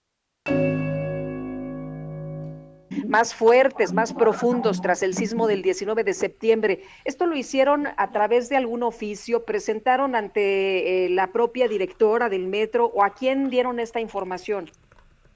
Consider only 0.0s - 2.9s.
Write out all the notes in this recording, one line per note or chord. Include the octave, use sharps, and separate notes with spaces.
G#1 C#5 E7